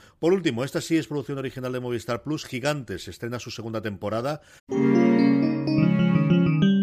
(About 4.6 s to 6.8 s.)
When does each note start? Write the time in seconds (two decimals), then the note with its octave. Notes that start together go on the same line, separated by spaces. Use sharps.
4.71 C#3 G3 A#3 G4
4.95 F4
5.19 C#4
5.42 D#4
5.66 C#3 G#3 C#4 D#4
5.78 D#3
5.83 F3
5.99 F3
6.15 D#3
6.30 F3
6.46 D#3
6.62 G3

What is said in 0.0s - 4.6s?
Por último, esta sí es producción original de Movistar Plus, Gigantes, estrena su segunda temporada